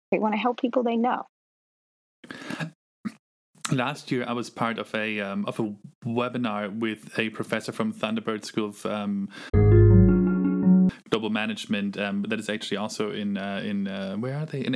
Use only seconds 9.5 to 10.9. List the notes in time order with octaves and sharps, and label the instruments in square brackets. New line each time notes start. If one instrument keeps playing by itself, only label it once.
[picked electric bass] G#1 G#2 [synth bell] G#4
[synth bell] F4
F#3
C#4
C#4
C#4
F#3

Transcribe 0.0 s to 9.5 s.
They want to help people they know last year I was part of a um, of a webinar with a professor from Thunderbird School of um,